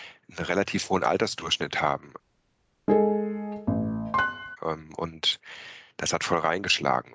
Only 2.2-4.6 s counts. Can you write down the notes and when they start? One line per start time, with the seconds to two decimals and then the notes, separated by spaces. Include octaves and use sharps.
2.88 G#3 G#4 A4
3.67 A1
4.14 C6 F#6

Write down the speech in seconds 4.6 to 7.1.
Ähm, und das hat voll reingeschlagen.